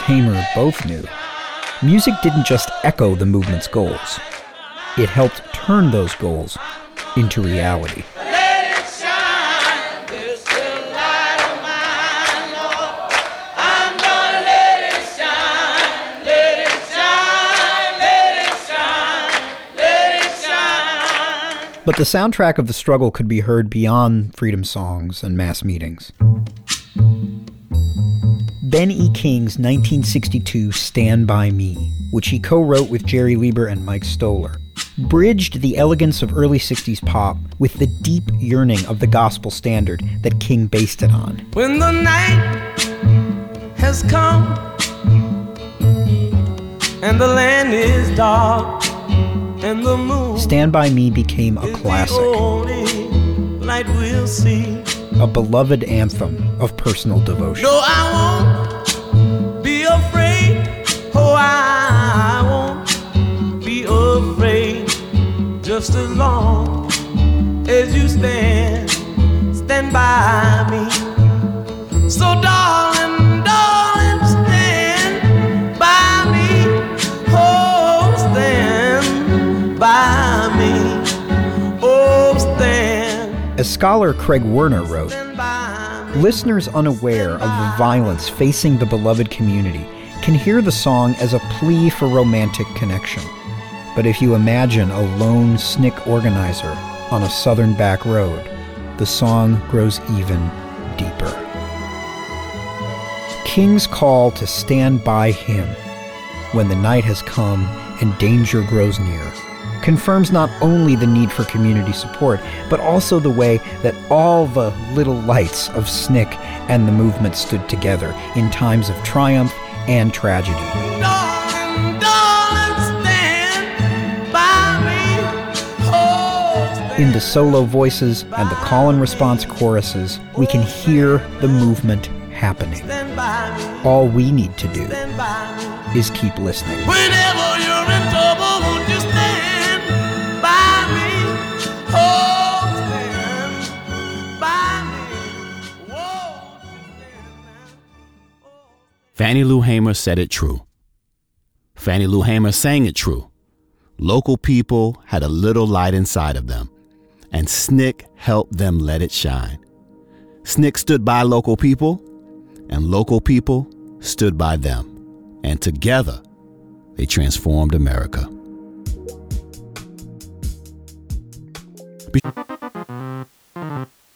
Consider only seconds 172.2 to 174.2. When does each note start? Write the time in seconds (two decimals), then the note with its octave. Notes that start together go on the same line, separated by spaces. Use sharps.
172.24 C3 D#3
172.37 B3 D4
172.49 C4 D#4
172.62 B3 D4
172.75 F3 G#3
172.89 B2
173.00 C3
173.56 F3
173.62 D#3
173.70 D3
173.76 C3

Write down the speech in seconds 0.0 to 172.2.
Hamer both knew, music didn't just echo the movement's goals, it helped turn those goals into reality. But the soundtrack of the struggle could be heard beyond freedom songs and mass meetings. Ben E. King's 1962 Stand By Me, which he co wrote with Jerry Leiber and Mike Stoller, bridged the elegance of early 60s pop with the deep yearning of the gospel standard that King based it on. When the night has come and the land is dark Stand By Me became a classic, we'll see. a beloved anthem of personal devotion. No, I won't be afraid. Oh, I won't be afraid. Just as long as you stand, stand by me. So, darling, As scholar Craig Werner wrote. Listeners unaware of the violence facing the beloved community can hear the song as a plea for romantic connection. But if you imagine a lone SNCC organizer on a southern back road, the song grows even deeper. King's call to stand by him when the night has come and danger grows near confirms not only the need for community support, but also the way that all the little lights of SNCC and the movement stood together in times of triumph and tragedy. In the solo voices and the call and response choruses, we can hear the movement happening. All we need to do is keep listening. Fannie Lou Hamer said it true. Fannie Lou Hamer sang it true. Local people had a little light inside of them, and SNCC helped them let it shine. SNCC stood by local people, and local people stood by them, and together they transformed America. Be